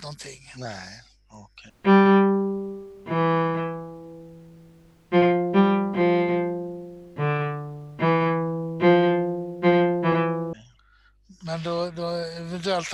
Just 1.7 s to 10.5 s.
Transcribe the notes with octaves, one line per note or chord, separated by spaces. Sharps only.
G3
E3
F3
G3
F3
D3
E3
F3
F3
E3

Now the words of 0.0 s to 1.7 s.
någonting. Nej, okej.